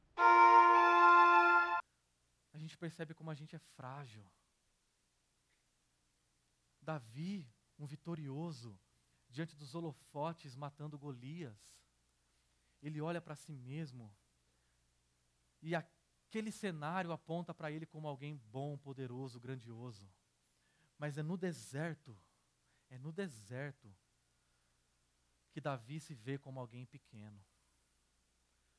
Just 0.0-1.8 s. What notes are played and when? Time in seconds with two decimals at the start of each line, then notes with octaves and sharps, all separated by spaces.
0.18 F4 A#4
0.74 A5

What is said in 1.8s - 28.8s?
a gente percebe como a gente é frágil. Davi um vitorioso diante dos holofotes matando Golias. Ele olha para si mesmo e aquele cenário aponta para ele como alguém bom, poderoso, grandioso. Mas é no deserto, é no deserto que Davi se vê como alguém pequeno,